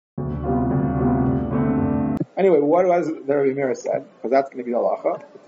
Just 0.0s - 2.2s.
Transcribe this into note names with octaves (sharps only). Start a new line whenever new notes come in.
D2
C3 G3 B3 F4
D2
C3 G3 B3 F4
G2
D3 A3 C4
G2